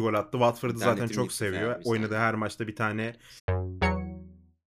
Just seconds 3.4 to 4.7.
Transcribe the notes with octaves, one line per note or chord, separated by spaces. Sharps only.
F#2
E2 F#3 C#5 C#7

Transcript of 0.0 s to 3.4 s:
gol attı. Watford'ı zaten çok seviyor. Oynadığı her maçta bir tane